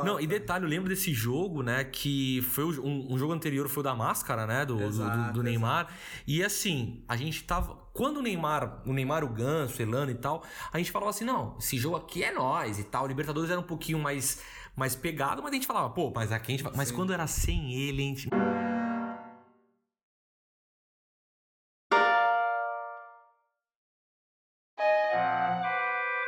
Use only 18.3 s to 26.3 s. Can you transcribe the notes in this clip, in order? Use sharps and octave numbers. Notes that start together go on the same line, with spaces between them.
G2 B2 G3 A#3
A#4 D5 F5
D#5 G#5
A#2 F3 C4 F#5
B4 C5 D6